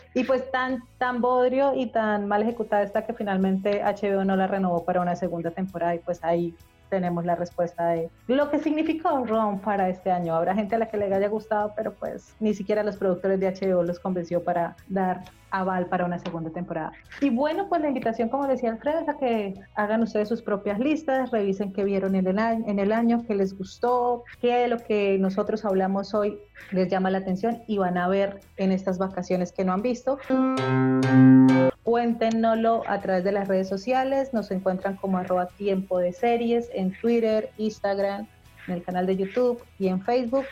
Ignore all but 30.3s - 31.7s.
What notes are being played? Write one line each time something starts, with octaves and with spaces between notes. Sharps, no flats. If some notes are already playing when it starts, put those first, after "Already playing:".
Already playing: C4 C5
C3
C3
F3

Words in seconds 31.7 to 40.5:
Cuéntenoslo a través de las redes sociales, nos encuentran como arroba tiempo de series en Twitter, Instagram, en el canal de YouTube y en Facebook.